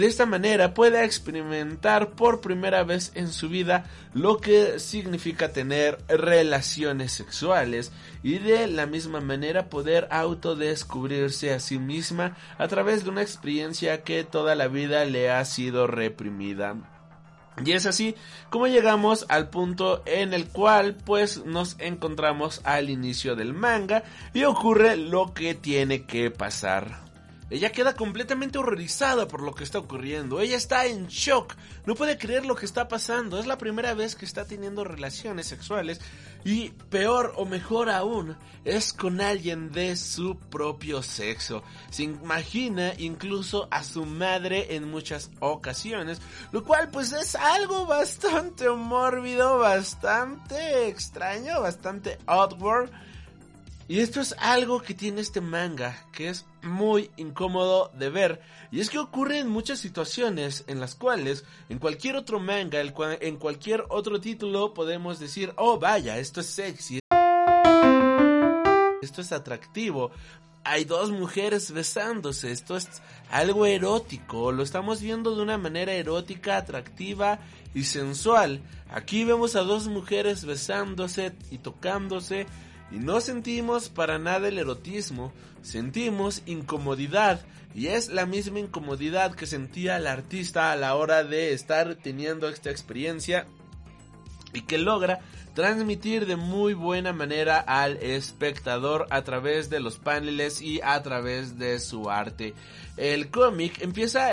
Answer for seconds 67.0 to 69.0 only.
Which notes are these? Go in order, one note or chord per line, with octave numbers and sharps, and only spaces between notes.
F4
F4
E4
C4
C4
D4
E4
G4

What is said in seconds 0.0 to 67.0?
de esta manera pueda experimentar por primera vez en su vida lo que significa tener relaciones sexuales y de la misma manera poder autodescubrirse a sí misma a través de una experiencia que toda la vida le ha sido reprimida. Y es así como llegamos al punto en el cual pues nos encontramos al inicio del manga y ocurre lo que tiene que pasar. Ella queda completamente horrorizada por lo que está ocurriendo. Ella está en shock. No puede creer lo que está pasando. Es la primera vez que está teniendo relaciones sexuales. Y peor o mejor aún, es con alguien de su propio sexo. Se imagina incluso a su madre en muchas ocasiones. Lo cual pues es algo bastante mórbido, bastante extraño, bastante outward y esto es algo que tiene este manga, que es muy incómodo de ver. Y es que ocurre en muchas situaciones en las cuales en cualquier otro manga, en cualquier otro título podemos decir, oh vaya, esto es sexy,